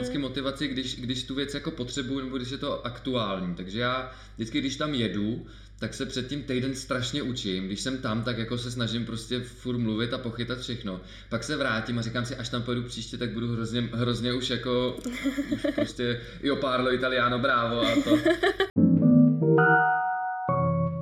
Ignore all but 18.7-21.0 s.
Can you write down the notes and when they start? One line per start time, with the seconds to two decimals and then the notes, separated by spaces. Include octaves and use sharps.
18.76 G2 E3 F3 A3 C4 D4
19.02 D#3 A3 B3 D5
19.41 D#3 E3 E4 G4 A#4
19.58 F#5 A#5 D#6 F6 F#6
20.49 F#2 C3 E3 C#5 C#6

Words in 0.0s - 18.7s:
vždycky motivaci, když, když tu věc jako potřebuju nebo když je to aktuální, takže já vždycky, když tam jedu, tak se předtím týden strašně učím. Když jsem tam, tak jako se snažím prostě furt mluvit a pochytat všechno. Pak se vrátím a říkám si, až tam pojedu příště, tak budu hrozně, hrozně už jako už prostě io parlo italiano, bravo a to.